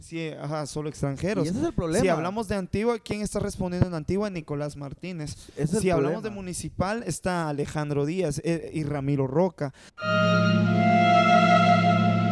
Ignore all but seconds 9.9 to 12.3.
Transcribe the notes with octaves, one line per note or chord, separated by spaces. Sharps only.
A2 F3 G#3 D#5 F6
E5 F5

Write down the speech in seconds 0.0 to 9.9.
Es- sí, ajá, solo extranjeros. Y ese es el problema. Si hablamos de Antigua, ¿quién está respondiendo en Antigua? Nicolás Martínez. Es si hablamos de problema. Municipal, está Alejandro Díaz eh, y Ramiro Roca.